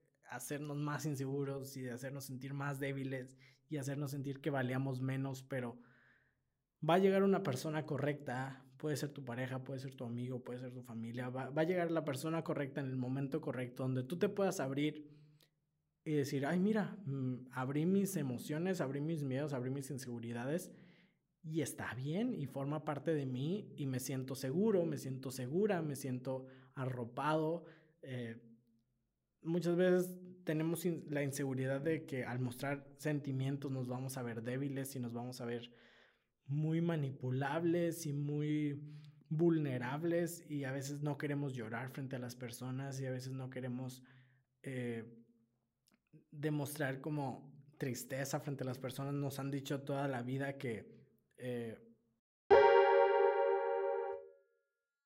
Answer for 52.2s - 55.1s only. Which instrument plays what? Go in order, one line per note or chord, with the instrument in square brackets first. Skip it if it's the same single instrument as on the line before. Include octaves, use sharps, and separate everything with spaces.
[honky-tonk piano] G4 G#4 A#4 C#5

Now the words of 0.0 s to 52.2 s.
hacernos más inseguros y de hacernos sentir más débiles y hacernos sentir que valíamos menos, pero va a llegar una persona correcta, puede ser tu pareja, puede ser tu amigo, puede ser tu familia, va, va a llegar la persona correcta en el momento correcto, donde tú te puedas abrir y decir, ay, mira, mm, abrí mis emociones, abrí mis miedos, abrí mis inseguridades y está bien y forma parte de mí y me siento seguro, me siento segura, me siento arropado. Eh, muchas veces tenemos la inseguridad de que al mostrar sentimientos nos vamos a ver débiles y nos vamos a ver muy manipulables y muy vulnerables y a veces no queremos llorar frente a las personas y a veces no queremos eh, demostrar como tristeza frente a las personas. Nos han dicho toda la vida que eh,